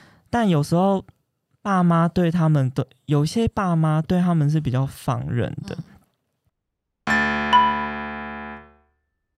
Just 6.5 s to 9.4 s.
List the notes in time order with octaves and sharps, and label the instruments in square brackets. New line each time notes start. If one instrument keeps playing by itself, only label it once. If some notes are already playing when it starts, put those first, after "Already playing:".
[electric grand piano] D2 A6
[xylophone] B5